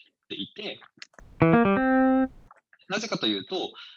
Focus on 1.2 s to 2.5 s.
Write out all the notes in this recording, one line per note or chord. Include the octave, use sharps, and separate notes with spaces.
E3
A#3
G3
C4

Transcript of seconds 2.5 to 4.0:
なぜかというと、